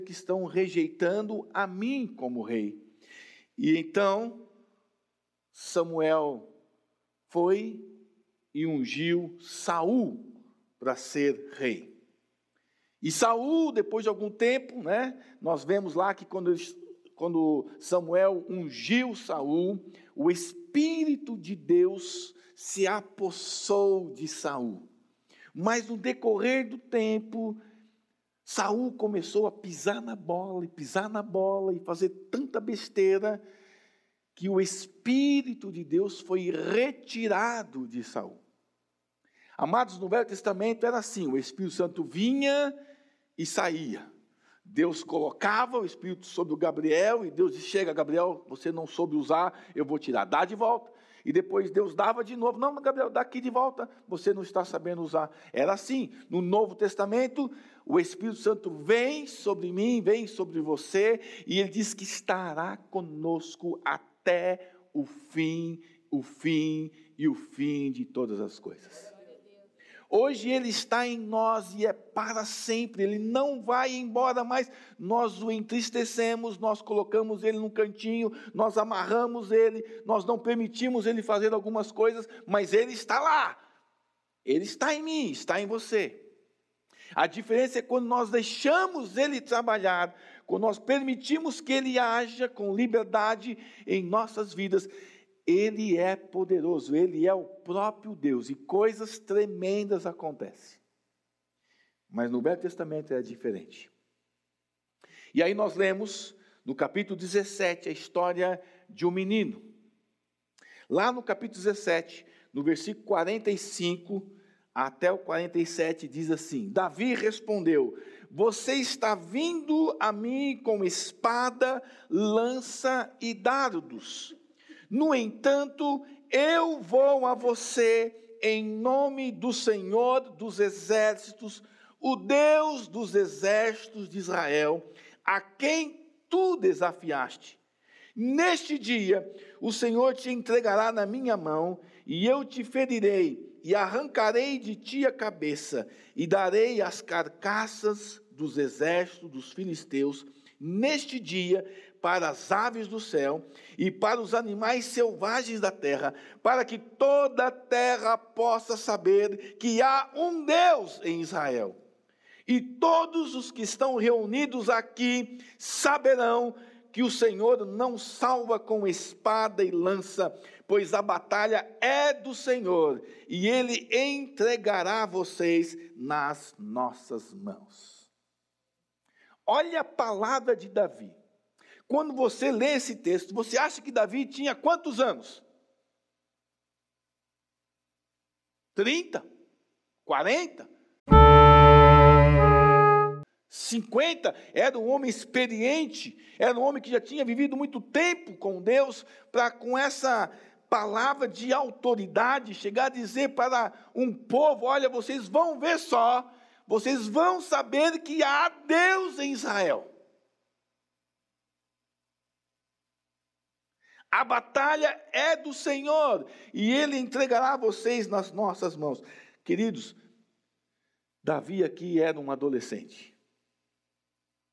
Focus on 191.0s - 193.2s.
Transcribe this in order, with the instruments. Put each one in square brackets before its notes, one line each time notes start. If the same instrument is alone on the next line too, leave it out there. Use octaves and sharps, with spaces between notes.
[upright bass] C#2 [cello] D3 [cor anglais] A4
[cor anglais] G#4